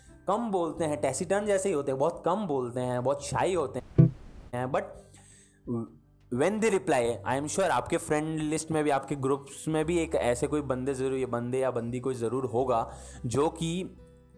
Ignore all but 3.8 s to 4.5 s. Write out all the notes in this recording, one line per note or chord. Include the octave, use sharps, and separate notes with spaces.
C3 E3